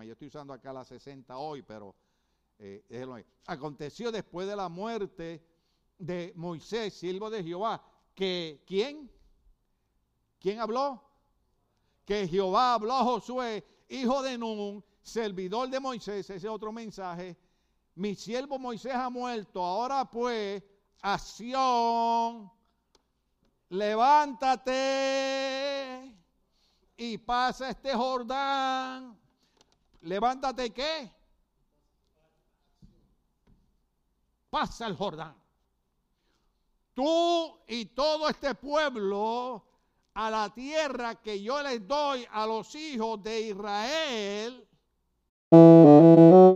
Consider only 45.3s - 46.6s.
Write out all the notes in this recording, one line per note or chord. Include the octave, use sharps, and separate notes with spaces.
E3
D3
E3
E3
F#3